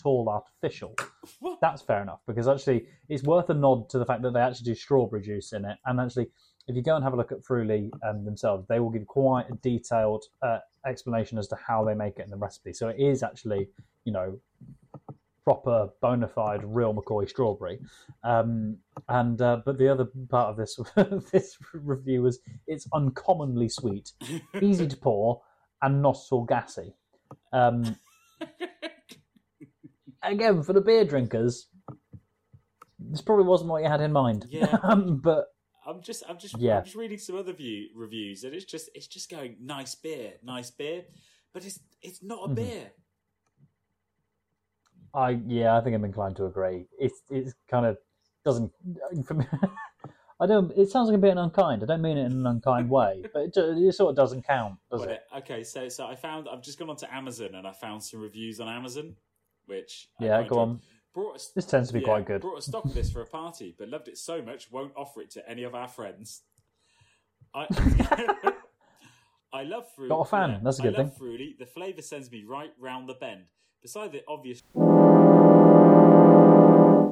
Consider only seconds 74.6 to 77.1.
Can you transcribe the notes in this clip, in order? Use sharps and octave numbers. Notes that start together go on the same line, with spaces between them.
E3 F3 G3 G#3 B3 D4